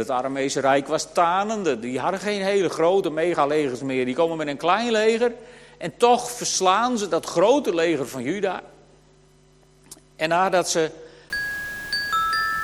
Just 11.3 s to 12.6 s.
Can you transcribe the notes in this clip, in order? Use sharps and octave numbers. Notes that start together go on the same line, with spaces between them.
G#6
G#6
E6
A6